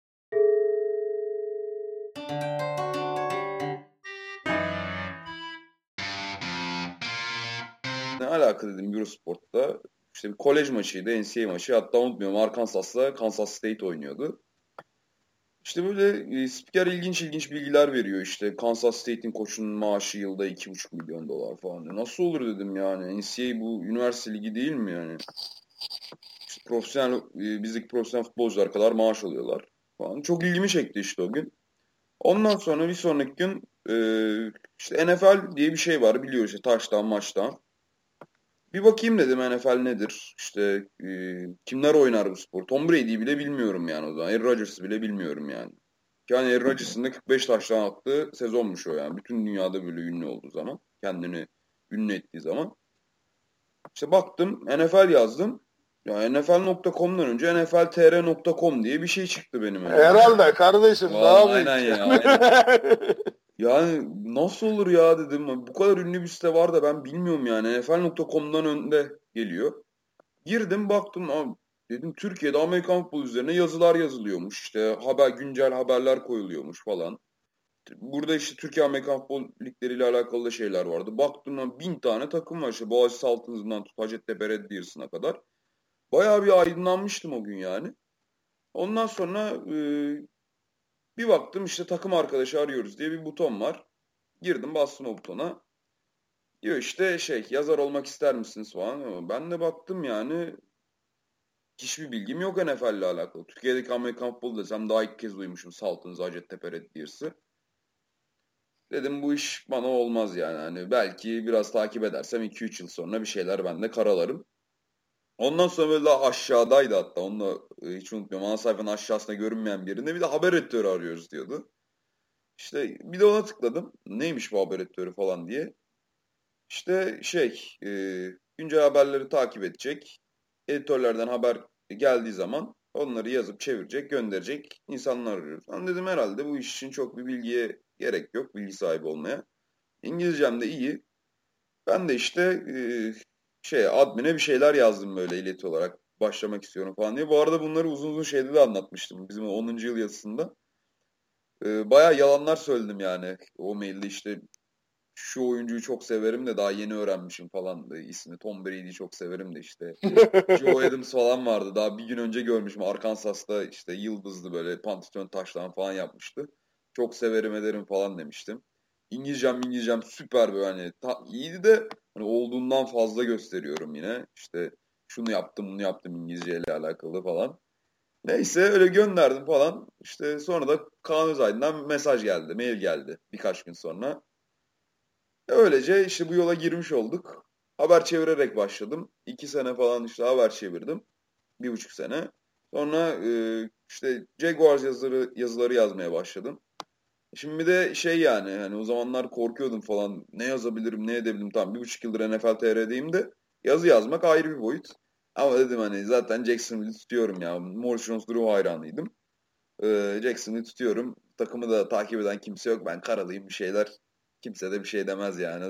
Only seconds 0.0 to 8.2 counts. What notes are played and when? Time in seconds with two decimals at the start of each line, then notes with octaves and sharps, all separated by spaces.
0.32 G#4 A4 E5 A#6
2.16 D4
2.29 D3
2.41 G5
2.59 C5
2.77 F#4
2.93 D4
3.16 C#5
3.30 G3
3.60 D3
4.04 G4 A#6
4.46 F#2 E3 F#3 D#4 D5
5.25 E4 B5
5.99 G2
6.42 F2
7.02 A#3 F4
7.85 C3 C5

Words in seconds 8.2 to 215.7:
Ne alaka dedim Eurosport'ta. İşte bir kolej maçıydı, NCAA maçı. Hatta unutmuyorum Arkansas'la Kansas State oynuyordu. İşte böyle e, spiker ilginç ilginç bilgiler veriyor. İşte Kansas State'in koçunun maaşı yılda 2,5 milyon dolar falan. Nasıl olur dedim yani. NCAA bu üniversite ligi değil mi yani? İşte profesyonel, e, bizdeki profesyonel futbolcular kadar maaş alıyorlar falan. Çok ilgimi çekti işte o gün. Ondan sonra bir sonraki gün e, işte NFL diye bir şey var biliyoruz işte taştan maçtan. Bir bakayım dedim NFL nedir? İşte e, kimler oynar bu spor? Tom Brady'yi bile bilmiyorum yani o zaman. Aaron Rodgers'ı bile bilmiyorum yani. Yani Aaron Rodgers'ın da 45 taştan attığı sezonmuş o yani. Bütün dünyada böyle ünlü olduğu zaman. Kendini ünlü ettiği zaman. İşte baktım NFL yazdım. Ya NFL.com'dan önce NFLTR.com diye bir şey çıktı benim önüme. Herhalde kardeşim. Vallahi aynen ya. Aynen. yani nasıl olur ya dedim. Bu kadar ünlü bir site var da ben bilmiyorum yani. NFL.com'dan önde geliyor. Girdim baktım abi dedim Türkiye'de Amerikan futbolu üzerine yazılar yazılıyormuş. İşte haber güncel haberler koyuluyormuş falan. Burada işte Türkiye Amerikan futbol ligleriyle alakalı da şeyler vardı. Baktım lan bin tane takım var işte Boğaziçi Saltınız'dan tut Hacettepe Red Deers'ına kadar. Bayağı bir aydınlanmıştım o gün yani. Ondan sonra e, bir baktım işte takım arkadaşı arıyoruz diye bir buton var. Girdim bastım o butona. Diyor işte şey yazar olmak ister misiniz falan. Ben de baktım yani hiçbir bilgim yok NFL ile alakalı. Türkiye'deki Amerikan futbolu desem daha ilk kez duymuşum Saltınız Hacettepe Red Deers'ı. Dedim bu iş bana olmaz yani. Hani belki biraz takip edersem 2-3 yıl sonra bir şeyler ben de karalarım. Ondan sonra böyle daha aşağıdaydı hatta. Onu da e, hiç unutmuyorum. Ana sayfanın aşağısında görünmeyen birinde bir de haber editörü arıyoruz diyordu. İşte bir de ona tıkladım. Neymiş bu haber editörü falan diye. İşte şey e, güncel haberleri takip edecek. Editörlerden haber geldiği zaman onları yazıp çevirecek, gönderecek insanlar arıyoruz. Ben dedim herhalde bu iş için çok bir bilgiye gerek yok. Bilgi sahibi olmaya. İngilizcem de iyi. Ben de işte e, şey admin'e bir şeyler yazdım böyle ileti olarak başlamak istiyorum falan diye. Bu arada bunları uzun uzun şeyde de anlatmıştım bizim 10. yıl yazısında. Ee, bayağı yalanlar söyledim yani o mailde işte şu oyuncuyu çok severim de daha yeni öğrenmişim falan ismi Tom Brady'yi çok severim de işte Joe Adams falan vardı daha bir gün önce görmüşüm Arkansas'ta işte yıldızlı böyle pantisyon taşlan falan yapmıştı. Çok severim ederim falan demiştim. İngilizcem İngilizcem süper böyle hani ta, iyiydi de hani olduğundan fazla gösteriyorum yine. İşte şunu yaptım bunu yaptım İngilizce ile alakalı falan. Neyse öyle gönderdim falan. İşte sonra da Kaan Özaydın'dan mesaj geldi, mail geldi birkaç gün sonra. Öylece işte bu yola girmiş olduk. Haber çevirerek başladım. İki sene falan işte haber çevirdim. Bir buçuk sene. Sonra e, işte Jaguars yazıları, yazıları yazmaya başladım. Şimdi bir de şey yani hani o zamanlar korkuyordum falan ne yazabilirim ne edebilirim tamam bir buçuk yıldır NFL TR'deyim de yazı yazmak ayrı bir boyut. Ama dedim hani zaten Jacksonville'i tutuyorum ya. Morris Jones-Drew hayranıydım. Ee, Jacksonville'i tutuyorum. Takımı da takip eden kimse yok. Ben karalıyım bir şeyler. Kimse de bir şey demez yani.